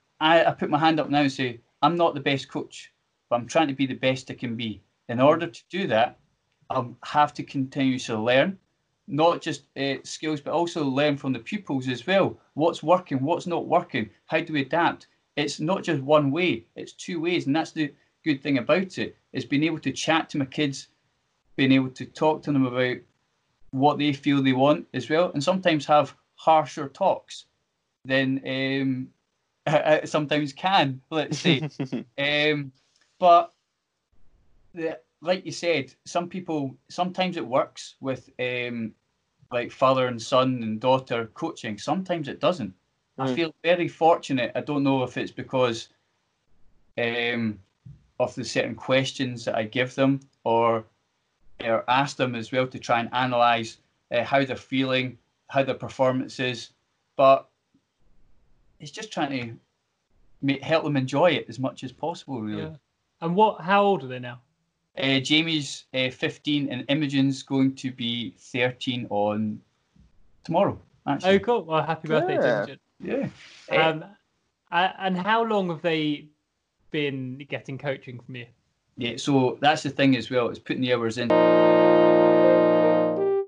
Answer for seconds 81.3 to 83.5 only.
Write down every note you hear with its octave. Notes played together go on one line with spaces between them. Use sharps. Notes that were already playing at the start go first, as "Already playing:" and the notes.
Already playing: A#2 F3 D#4
C5
A#4
G4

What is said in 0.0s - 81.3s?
I, I put my hand up now and say, I'm not the best coach, but I'm trying to be the best I can be. In order to do that, I'll have to continuously learn, not just uh, skills, but also learn from the pupils as well. What's working, what's not working, how do we adapt? It's not just one way, it's two ways. And that's the good thing about it, is being able to chat to my kids, being able to talk to them about what they feel they want as well, and sometimes have harsher talks than um, sometimes can, let's say. um, but the, like you said, some people sometimes it works with um, like father and son and daughter coaching. Sometimes it doesn't. Mm. I feel very fortunate. I don't know if it's because um, of the certain questions that I give them or or ask them as well to try and analyze uh, how they're feeling, how their performance is. But it's just trying to make, help them enjoy it as much as possible, really. Yeah. And what? How old are they now? Uh, Jamie's uh, 15 and Imogen's going to be 13 on tomorrow. Actually. Oh, cool. Well, happy birthday yeah. to Imogen. Yeah. Um, uh, and how long have they been getting coaching from you? Yeah, so that's the thing as well. It's putting the hours in.